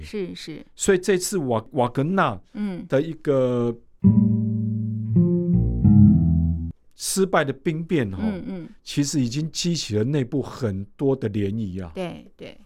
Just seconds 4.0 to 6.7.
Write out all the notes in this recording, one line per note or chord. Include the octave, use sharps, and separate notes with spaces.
A2 G3
F3
A#1
G1 C#2 G#2
E2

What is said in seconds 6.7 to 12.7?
失败的兵变哈，嗯嗯，其实已经激起了内部很多的涟漪啊。对对。